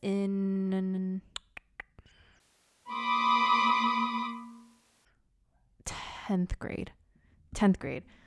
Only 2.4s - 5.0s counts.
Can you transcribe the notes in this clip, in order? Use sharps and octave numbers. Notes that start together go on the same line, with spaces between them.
A#3 B5 C6 D6 D#6